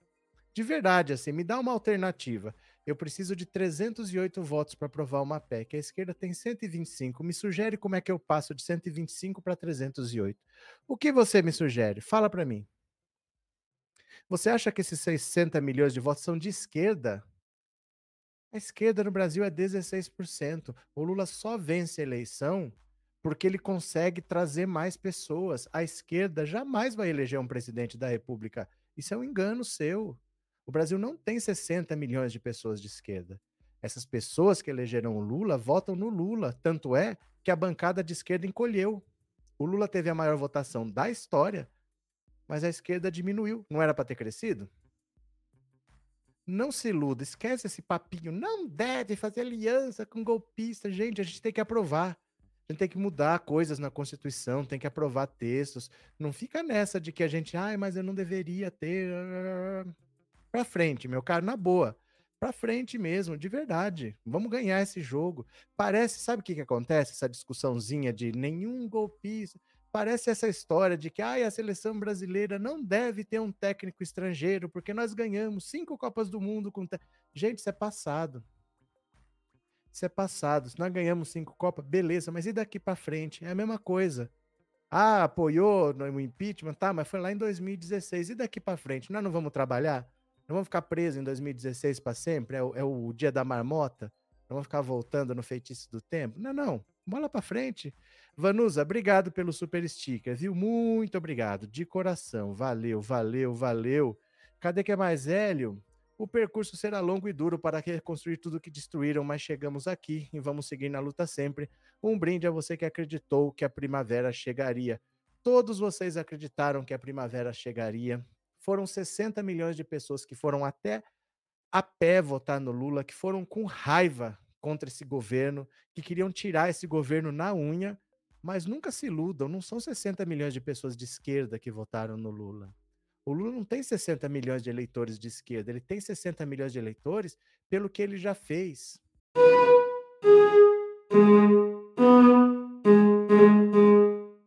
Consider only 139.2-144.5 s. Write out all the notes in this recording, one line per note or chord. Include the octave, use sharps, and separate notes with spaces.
B4
G#4
G#3
B3
G#3
G#3
G#3